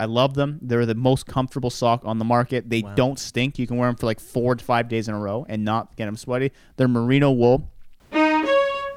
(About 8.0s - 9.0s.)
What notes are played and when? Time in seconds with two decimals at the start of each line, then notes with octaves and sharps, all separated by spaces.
8.14 D#4
8.46 C#5